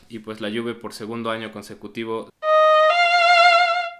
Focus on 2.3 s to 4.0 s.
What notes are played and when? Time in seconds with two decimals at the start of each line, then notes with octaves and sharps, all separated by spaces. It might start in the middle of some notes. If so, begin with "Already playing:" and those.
2.45 D#5
2.90 F5